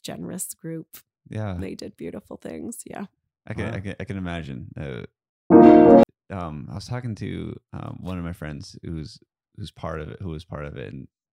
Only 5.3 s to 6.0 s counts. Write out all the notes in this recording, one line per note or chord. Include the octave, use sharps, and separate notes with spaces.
F3 A#3 D#4
A#3 C#4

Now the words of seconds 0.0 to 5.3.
generous group. Yeah, They did beautiful things. Yeah. I can, Wow. I can I can imagine. Uh,